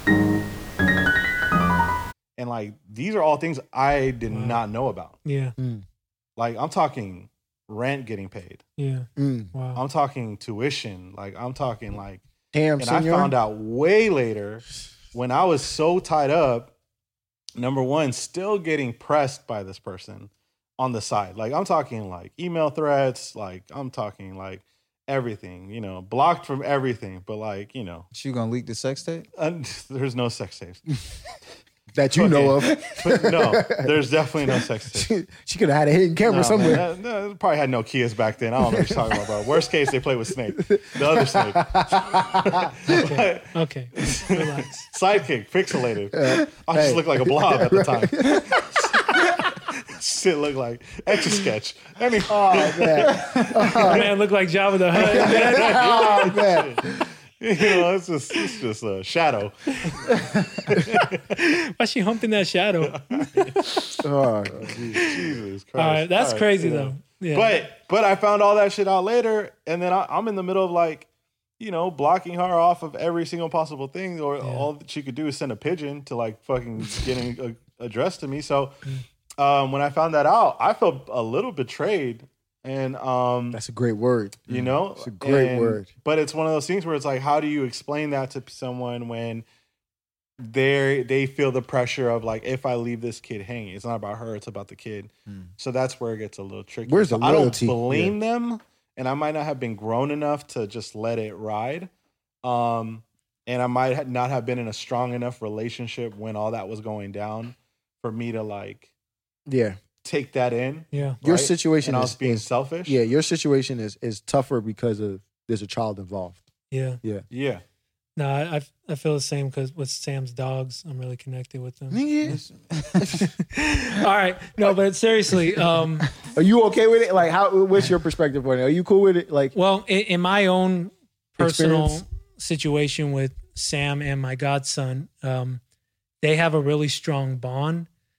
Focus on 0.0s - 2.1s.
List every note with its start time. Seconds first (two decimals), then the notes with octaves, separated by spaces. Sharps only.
0.07 G#2 D#3 F#3 A#6
0.79 F#2 D3 F#3 G#6
0.88 A#6
0.97 G#6
1.06 F#6
1.16 A#6
1.24 B6
1.42 F#6
1.52 F2 D#6
1.55 F3
1.60 D6
1.70 B5
1.79 A#5
1.88 B5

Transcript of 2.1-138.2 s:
And like these are all things I did Wow. not know about. Yeah. Like I'm talking rent getting paid. Yeah. Mm. Wow. I'm talking tuition. Like I'm talking like Damn, and senor. I found out way later when I was so tied up, number one, still getting pressed by this person on the side. Like I'm talking like email threats, like I'm talking like everything, you know, blocked from everything, but like, you know, She gonna leak the sex tape? and there's no sex tapes. that you know of. But no, there's definitely no sex tapes. she she could have had a hidden camera No, somewhere. man, that- that probably had no Kias back then. I don't know what you're talking about, bro. Worst case, they play with Snake, the other Snake. But- Okay. Relax. Sidekick, pixelated. Uh, I hey. just look like a blob at the time. Shit look like etch a sketch. Anyway, oh man. The man looked like Jabba the Hutt. Oh man. you know, it's just it's just a shadow. Why she humped in that shadow? Oh, Jesus Christ. All right, that's All right, crazy yeah. though. Yeah. But but I found all that shit out later, and then I, I'm in the middle of like, you know, blocking her off of every single possible thing, or all that she could do is send a pigeon to like fucking getting a, addressed to me. So um, when I found that out, I felt a little betrayed, and um, that's a great word. you know, It's a great And- word. But it's one of those things where it's like, how do you explain that to someone when they they feel the pressure of like, if I leave this kid hanging, it's not about her, it's about the kid. So that's where it gets a little tricky. Where's So the I don't loyalty? blame them, and I might not have been grown enough to just let it ride. Um, and I might not have been in a strong enough relationship when all that was going down for me to like Yeah. Take that in. yeah. Your right? situation and I was is, being is selfish. yeah, your situation is is tougher because of there's a child involved. Yeah. yeah. Yeah. No, I, I- I feel the same because with Sam's dogs, I'm really connected with them. All right. No, but seriously, um, Are you okay with it? Like, how? What's your perspective on it? Are you cool with it? Like, well, in, in my own personal Experience? situation with Sam and my godson, um, they have a really strong bond,